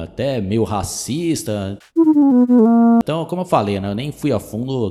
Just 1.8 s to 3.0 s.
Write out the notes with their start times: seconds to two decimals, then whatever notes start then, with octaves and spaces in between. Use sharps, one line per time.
1.96 E4
2.05 D#4
2.14 D4
2.22 C#4
2.31 B3
2.48 B3
2.59 A3
2.65 A#3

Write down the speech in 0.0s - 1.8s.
até meio racista.